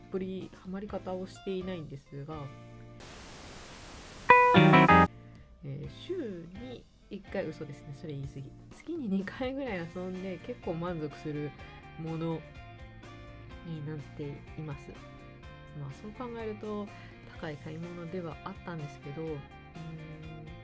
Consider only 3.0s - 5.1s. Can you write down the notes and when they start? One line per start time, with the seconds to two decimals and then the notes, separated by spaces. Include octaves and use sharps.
4.30 B4
4.54 D#3 F#3 G3 F4
4.73 D#3 F#3 C4 E4 F#4
4.89 F2 G3 D#4 G#4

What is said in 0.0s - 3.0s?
ぷりハマり方をしていないんですが